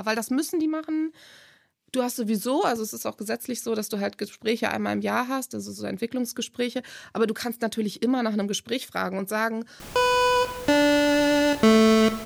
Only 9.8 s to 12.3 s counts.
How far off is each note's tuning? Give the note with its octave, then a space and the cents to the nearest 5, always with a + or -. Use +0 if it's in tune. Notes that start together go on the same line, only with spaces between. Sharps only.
B4 +10
D4 -15
A3 +5